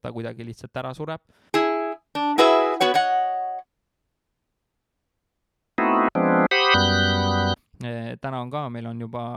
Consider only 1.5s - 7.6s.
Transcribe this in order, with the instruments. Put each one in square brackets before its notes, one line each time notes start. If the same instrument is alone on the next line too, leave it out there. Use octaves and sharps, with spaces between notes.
[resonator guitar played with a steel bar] E4 G#4
D4
E4 F#4 G#4 B4 E5
B3 F#4 B4 C#5
C#5 D#5 F#5
[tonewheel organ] A3 B3 C4 D#4 E4 F#4
F3 G#3 B3 C4 D4
G4 C5 F#5 B5 D#6
F#2 G3 B3 F#6 G6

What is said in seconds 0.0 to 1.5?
ta kuidagi lihtsalt ära sureb.